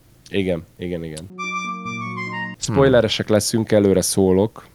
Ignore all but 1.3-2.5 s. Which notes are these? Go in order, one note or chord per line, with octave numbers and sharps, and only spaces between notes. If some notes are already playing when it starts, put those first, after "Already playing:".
Already playing: F#3
D#4 D6
D6
A#3
A#2 D6
C#6
F#3
C6
D#4
A#5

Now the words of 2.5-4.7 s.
Spoileresek leszünk, előre szólok.